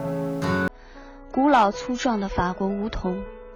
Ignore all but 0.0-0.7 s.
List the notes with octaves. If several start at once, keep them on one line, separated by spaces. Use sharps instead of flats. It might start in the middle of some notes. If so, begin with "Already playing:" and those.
Already playing: E2 C#3 A3
F#2 C#3 A3 F#4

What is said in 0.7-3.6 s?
古老粗壮的法国梧桐、